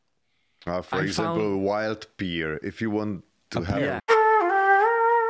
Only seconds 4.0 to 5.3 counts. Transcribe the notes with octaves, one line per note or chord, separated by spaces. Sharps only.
A#4
A4
F4
G4
A#4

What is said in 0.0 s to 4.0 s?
Uh, for I example, found- wild pear. If you want to have pear.